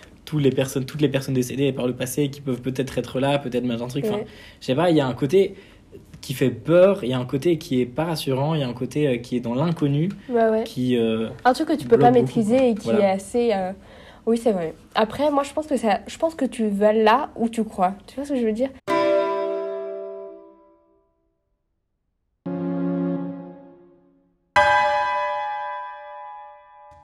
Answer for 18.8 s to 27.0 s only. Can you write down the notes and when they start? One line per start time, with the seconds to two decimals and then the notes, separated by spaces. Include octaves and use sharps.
18.88 G3 E4
22.46 F3 C#4
24.56 D5 G#5 B5 G6 B6